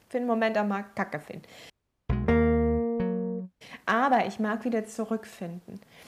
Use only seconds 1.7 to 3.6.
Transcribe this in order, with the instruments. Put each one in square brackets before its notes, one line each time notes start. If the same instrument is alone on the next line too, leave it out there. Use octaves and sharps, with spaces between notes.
[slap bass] B1 B2 G#3
[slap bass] D#2 [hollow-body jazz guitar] A#3
[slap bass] F#3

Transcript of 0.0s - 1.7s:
für einen Moment auch mal Kacke finden.